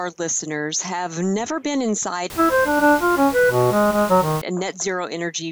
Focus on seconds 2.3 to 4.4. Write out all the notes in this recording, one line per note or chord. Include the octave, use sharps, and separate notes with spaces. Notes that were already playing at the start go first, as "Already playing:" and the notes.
E4
C5
D4
D4
F4
C#4
B4
B2
G#3
G#3
F#3
D#3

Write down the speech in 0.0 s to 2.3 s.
our listeners have never been inside